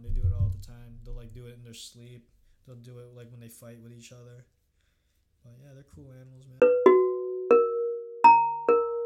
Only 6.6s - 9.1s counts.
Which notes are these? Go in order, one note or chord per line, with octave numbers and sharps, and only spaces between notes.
B4
F#4
A#4
A#5
A#4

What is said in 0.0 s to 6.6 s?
They do it all the time. They'll like do it in their sleep. They'll do it like when they fight with each other. But yeah, they're cool animals, man.